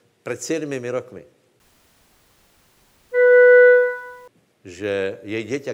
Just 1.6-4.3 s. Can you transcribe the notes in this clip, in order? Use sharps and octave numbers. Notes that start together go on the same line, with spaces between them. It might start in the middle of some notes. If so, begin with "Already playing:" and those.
B4